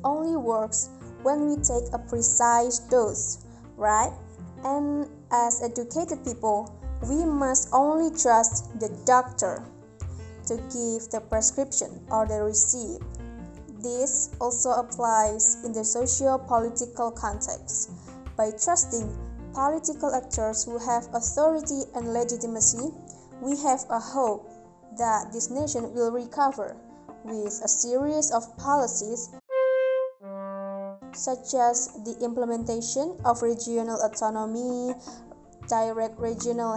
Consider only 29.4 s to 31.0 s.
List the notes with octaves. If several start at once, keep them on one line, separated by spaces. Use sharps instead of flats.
C5
G3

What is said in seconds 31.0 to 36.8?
such as the implementation of regional autonomy, direct regional